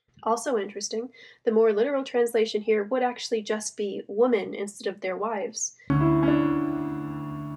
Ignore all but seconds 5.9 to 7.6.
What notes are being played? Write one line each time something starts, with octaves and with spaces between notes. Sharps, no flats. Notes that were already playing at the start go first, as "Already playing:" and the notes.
Already playing: D2 D3 C#4
E4
C#4
D4